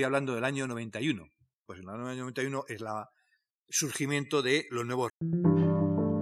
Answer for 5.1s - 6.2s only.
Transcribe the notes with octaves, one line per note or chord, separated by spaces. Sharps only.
E3
F3
G2 E3 G3
D4
G2
A3